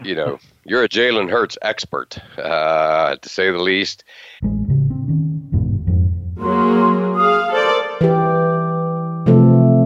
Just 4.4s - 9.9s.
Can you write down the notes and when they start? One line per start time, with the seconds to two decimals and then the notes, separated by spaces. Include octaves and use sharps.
4.43 A1 G#3
4.68 A2 C#3
4.90 C4
5.08 D#3 C#4
5.52 G1 E2 G#2 B2
5.87 F2 G#2
6.41 F#3 A#3 G#4 C6
7.16 G#4 F5 D#6
7.51 A4 A#4 C5 D5
8.01 E3 G4
9.26 C3 F3 A3 A4